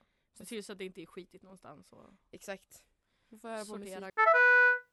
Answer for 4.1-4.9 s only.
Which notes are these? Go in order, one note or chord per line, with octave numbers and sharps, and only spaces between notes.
A4
E5
B4